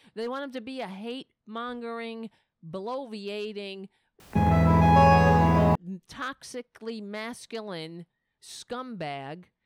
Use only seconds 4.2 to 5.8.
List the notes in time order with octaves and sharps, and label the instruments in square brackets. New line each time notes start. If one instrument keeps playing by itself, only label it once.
[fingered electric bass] E2 G#2 [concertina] G#5
[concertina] E5
E4
G#5
C#5
B3
G#4
E4
G#3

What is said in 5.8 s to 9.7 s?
toxically masculine scumbag